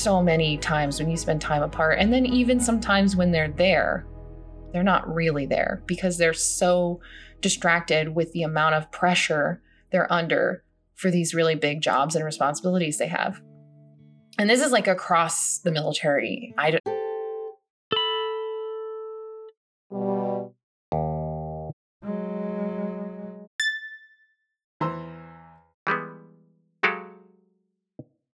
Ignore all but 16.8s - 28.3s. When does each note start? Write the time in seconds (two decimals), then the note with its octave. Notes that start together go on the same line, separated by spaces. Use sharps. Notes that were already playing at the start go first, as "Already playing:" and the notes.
16.86 G4 A4 C5
17.92 A4 B5
19.91 B2 G3
20.92 D#2
22.03 F#3 G#3
23.60 A6
24.80 E2 E3 C5 A#5 C6 E6
25.87 E3 G3 G#3 B3
26.83 F#3 G#3 F#4 G4 A4 F5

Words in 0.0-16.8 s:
so many times when you spend time apart. And then even sometimes when they're there, they're not really there because they're so distracted with the amount of pressure they're under for these really big jobs and responsibilities they have. And this is like across the military. I,